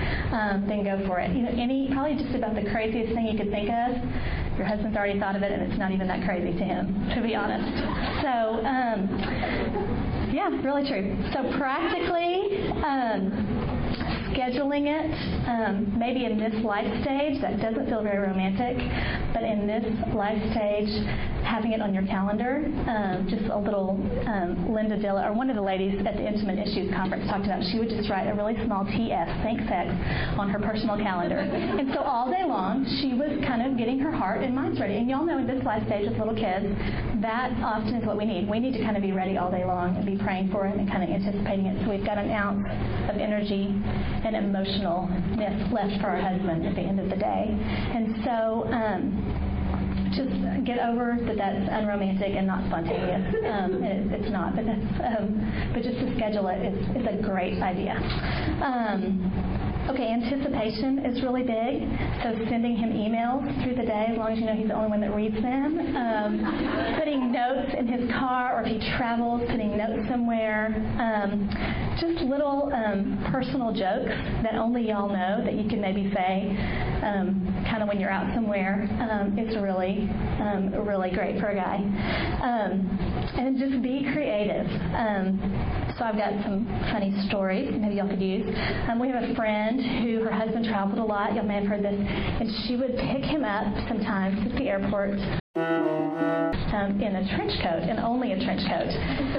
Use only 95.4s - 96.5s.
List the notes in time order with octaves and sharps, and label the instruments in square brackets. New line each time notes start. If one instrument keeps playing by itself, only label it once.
[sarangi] E3 [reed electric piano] E4 F#4
[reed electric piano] E4
D#4 F4
[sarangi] D#3
[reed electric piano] D4 E4
[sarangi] E3
[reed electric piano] D4 E4